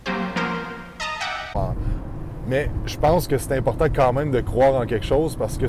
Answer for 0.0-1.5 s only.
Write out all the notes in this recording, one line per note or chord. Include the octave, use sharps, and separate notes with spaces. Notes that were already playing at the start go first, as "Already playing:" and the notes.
F#3 A#3 C4 G4 C5
F3 A#3 B3 C#4 A#4 C5
D#5 A5 A#5 D#6
D#5 E5 F#5 G5 D6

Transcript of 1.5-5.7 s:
en- Mais je pense que c'est important quand même de croire en quelque chose parce que